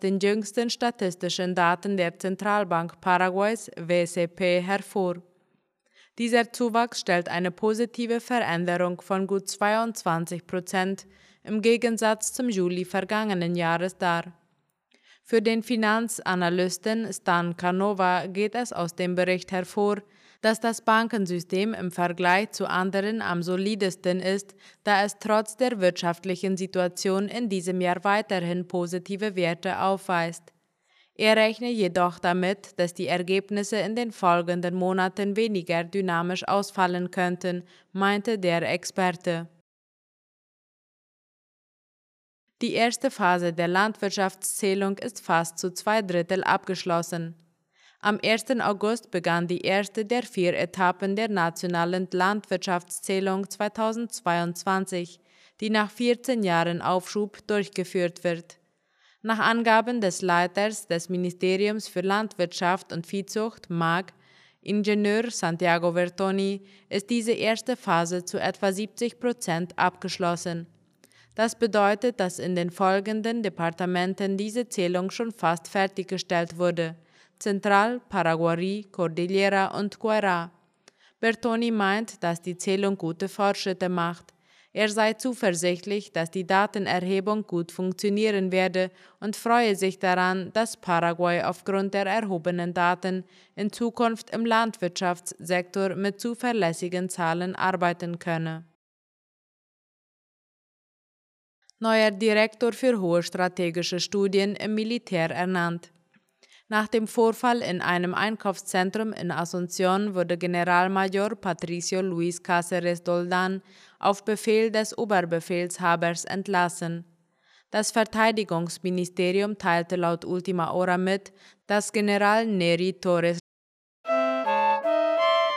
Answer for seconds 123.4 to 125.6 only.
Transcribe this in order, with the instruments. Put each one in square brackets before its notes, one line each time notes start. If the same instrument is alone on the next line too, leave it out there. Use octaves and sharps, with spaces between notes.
[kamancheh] C4 E5
[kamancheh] G#3 C#5 [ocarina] A5
[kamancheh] D#4 D#5 [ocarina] E5
[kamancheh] D5 C6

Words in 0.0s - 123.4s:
den jüngsten statistischen Daten der Zentralbank Paraguays WCP hervor. Dieser Zuwachs stellt eine positive Veränderung von gut 22 Prozent im Gegensatz zum Juli vergangenen Jahres dar. Für den Finanzanalysten Stan Canova geht es aus dem Bericht hervor, dass das Bankensystem im Vergleich zu anderen am solidesten ist, da es trotz der wirtschaftlichen Situation in diesem Jahr weiterhin positive Werte aufweist. Er rechne jedoch damit, dass die Ergebnisse in den folgenden Monaten weniger dynamisch ausfallen könnten, meinte der Experte. Die erste Phase der Landwirtschaftszählung ist fast zu zwei Drittel abgeschlossen. Am 1. August begann die erste der vier Etappen der nationalen Landwirtschaftszählung 2022, die nach 14 Jahren Aufschub durchgeführt wird. Nach Angaben des Leiters des Ministeriums für Landwirtschaft und Viehzucht, MAG, Ingenieur Santiago Vertoni, ist diese erste Phase zu etwa 70 Prozent abgeschlossen. Das bedeutet, dass in den folgenden Departementen diese Zählung schon fast fertiggestellt wurde– Central, Paraguay, Cordillera und Guayra. Bertoni meint, dass die Zählung gute Fortschritte macht. Er sei zuversichtlich, dass die Datenerhebung gut funktionieren werde und freue sich daran, dass Paraguay aufgrund der erhobenen Daten in Zukunft im Landwirtschaftssektor mit zuverlässigen Zahlen arbeiten könne. Neuer Direktor für hohe strategische Studien im Militär ernannt. Nach dem Vorfall in einem Einkaufszentrum in Asunción wurde Generalmajor Patricio Luis Cáceres Doldan auf Befehl des Oberbefehlshabers entlassen. Das Verteidigungsministerium teilte laut Ultima Hora mit, dass General Neri Torres